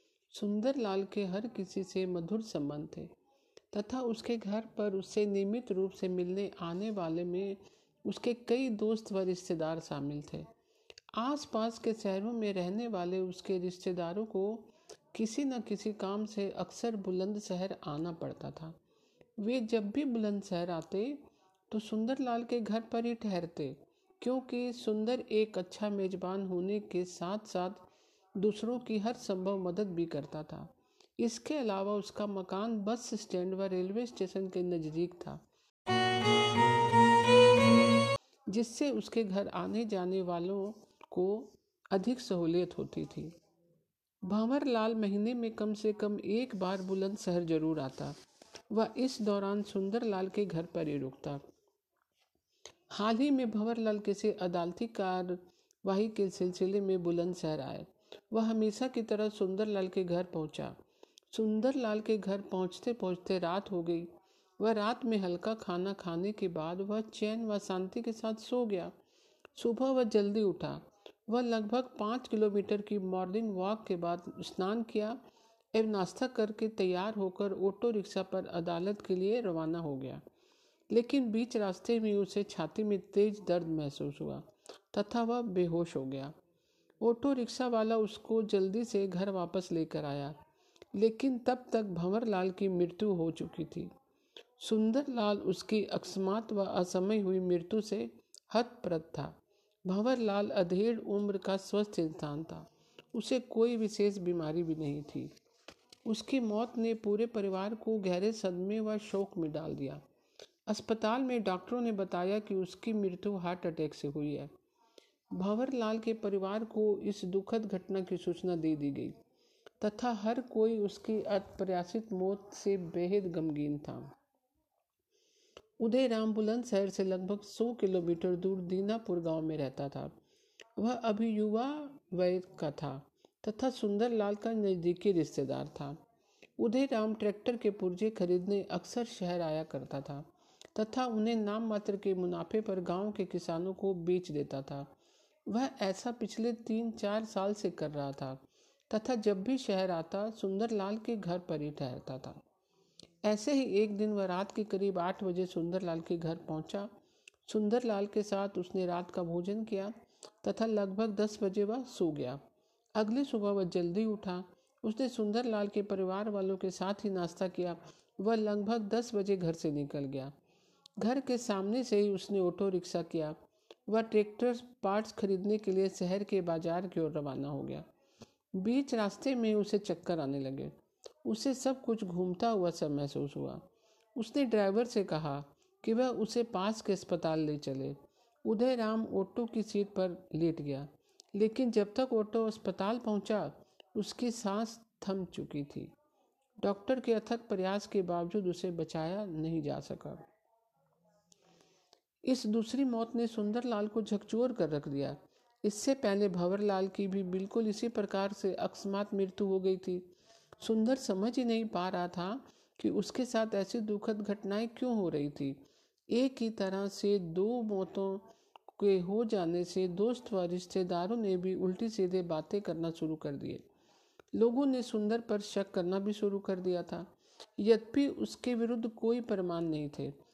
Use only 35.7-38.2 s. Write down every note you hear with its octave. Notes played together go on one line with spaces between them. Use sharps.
A#2 F#4
A#2 G#4
B2 A#4
A#2 A#4
A#2 B4
A#2 C#5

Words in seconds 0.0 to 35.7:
सुंदर लाल के हर किसी से मधुर संबंध थे। तथा उसके घर पर उससे नियमित रूप से मिलने, आने वाले में उसके कई दोस्त व रिश्तेदार शामिल थे। आसपास के शहरों में रहने वाले उसके रिश्तेदारों को किसी न किसी काम से अक्सर बुलंदशहर आना पड़ता था। वे जब भी बुलंदशहर आते तो सुंदरलाल के घर पर ही ठहरते। क्योंकि सुंदर एक अच्छा मेजबान होने के साथ साथ दूसरों की हर संभव मदद भी करता था। इसके अलावा उसका मकान बस स्टैंड व रेलवे स्टेशन के नज़दीक था,